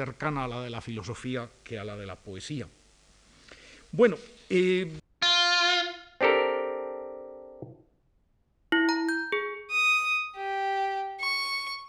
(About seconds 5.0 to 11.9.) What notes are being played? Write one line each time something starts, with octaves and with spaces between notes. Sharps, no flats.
F4
C4 D4 G4 A4 A#4
E4
A#5
G6
G#4
D#6
G4
C#6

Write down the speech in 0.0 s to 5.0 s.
cercana a la de la filosofía que a la de la poesía. Bueno, eh,